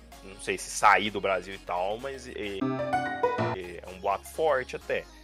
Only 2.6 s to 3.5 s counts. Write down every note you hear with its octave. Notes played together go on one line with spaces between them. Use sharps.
C3
D5
F#5
A#6
B4
A#1